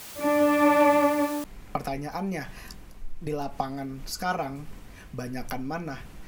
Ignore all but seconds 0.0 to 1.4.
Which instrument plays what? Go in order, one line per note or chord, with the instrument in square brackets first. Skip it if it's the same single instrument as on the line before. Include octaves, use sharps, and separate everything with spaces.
[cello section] D4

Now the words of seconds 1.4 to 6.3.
Pertanyaannya di lapangan sekarang banyakan mana?